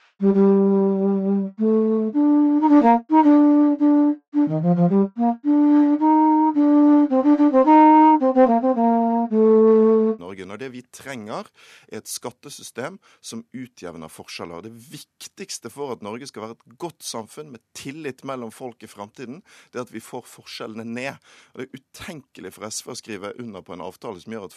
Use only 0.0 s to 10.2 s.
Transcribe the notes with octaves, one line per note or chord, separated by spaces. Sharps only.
G3
G3
A3
D4
D#4
D4
A#3
D#4
D4
D4
D4
D#3
F3
F3
G3
A#3
D4
D#4
D4
C4
D4
D4
C4
D#4
C4
C4
A#3
C4
A#3
A3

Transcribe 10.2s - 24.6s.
i Norge, når det vi trenger er et skattesystem som utjevner forskjeller. Det viktigste for at Norge skal være et godt samfunn med tillit mellom folk i framtiden, det er at vi får forskjellene ned. Og Det er utenkelig for SV å skrive under på en avtale som gjør at